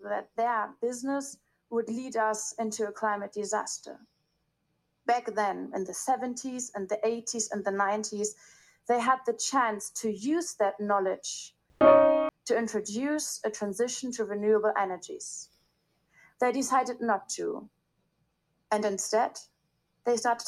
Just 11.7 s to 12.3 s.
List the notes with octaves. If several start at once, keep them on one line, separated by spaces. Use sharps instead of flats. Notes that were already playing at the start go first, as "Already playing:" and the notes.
C#4 D#4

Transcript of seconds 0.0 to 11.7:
that their business would lead us into a climate disaster. Back then, in the 70s and the 80s and the 90s, they had the chance to use that knowledge